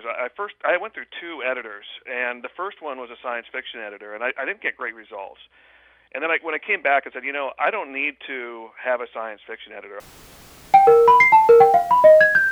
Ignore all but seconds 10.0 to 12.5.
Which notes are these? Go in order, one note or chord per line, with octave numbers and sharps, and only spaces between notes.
G5
A#4
B5
C7
A5
A#4
G5
F5
B5
D#5
G#6
G6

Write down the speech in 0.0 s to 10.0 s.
I first I went through two editors, and the first one was a science fiction editor, and I, I didn't get great results. And then I, when I came back, I said, you know, I don't need to have a science fiction editor.